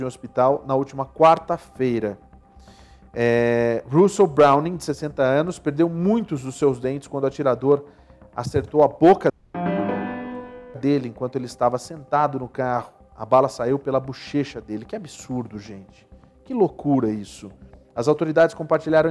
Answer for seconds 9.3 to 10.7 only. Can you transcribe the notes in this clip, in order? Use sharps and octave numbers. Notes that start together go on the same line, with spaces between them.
F3
G3
G#2
B3